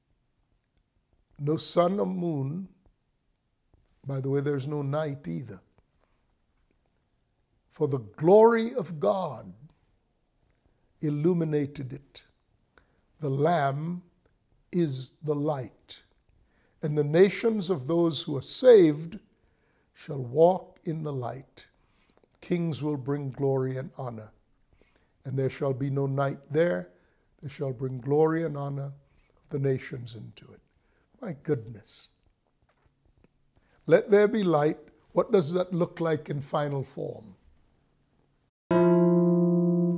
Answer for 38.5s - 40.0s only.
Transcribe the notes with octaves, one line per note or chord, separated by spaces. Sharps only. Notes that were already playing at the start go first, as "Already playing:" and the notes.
F3 E4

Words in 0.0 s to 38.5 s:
no sun or moon. By the way, there's no night either. For the glory of God illuminated it. The Lamb is the light. And the nations of those who are saved shall walk in the light. Kings will bring glory and honor. And there shall be no night there they shall bring glory and honor of the nations into it. My goodness. Let there be light. What does that look like in final form?